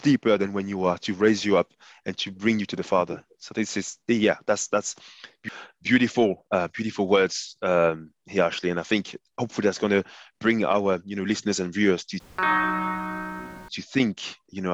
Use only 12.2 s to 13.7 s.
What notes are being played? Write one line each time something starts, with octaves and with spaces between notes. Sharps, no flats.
F#3 D#4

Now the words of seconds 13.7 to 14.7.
to think you know